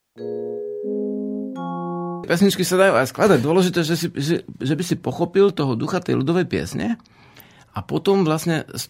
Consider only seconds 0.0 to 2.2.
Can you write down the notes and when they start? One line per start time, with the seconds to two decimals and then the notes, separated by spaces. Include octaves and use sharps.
0.18 A#2 G#4 B4
0.84 G#3 C4
1.56 F3 F4 G#5 C#6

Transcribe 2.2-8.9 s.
pesničky sa dajú aj skladať. Dôležité, že, si, že, že by si pochopil toho ducha tej ľudovej piesne a potom vlastne z